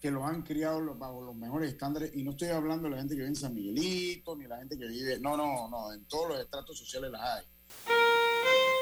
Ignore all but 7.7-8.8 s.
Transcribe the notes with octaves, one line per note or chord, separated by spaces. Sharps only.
A#4
C5